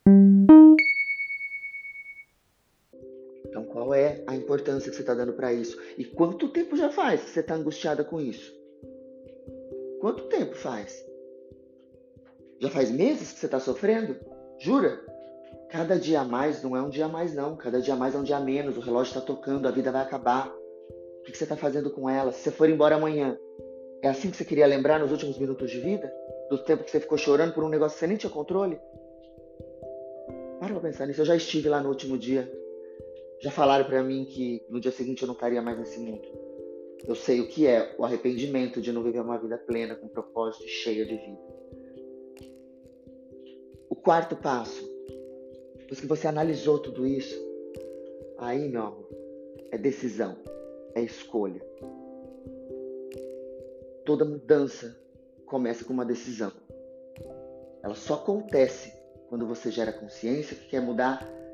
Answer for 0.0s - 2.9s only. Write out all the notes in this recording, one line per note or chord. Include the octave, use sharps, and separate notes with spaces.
G3
D#4
C#7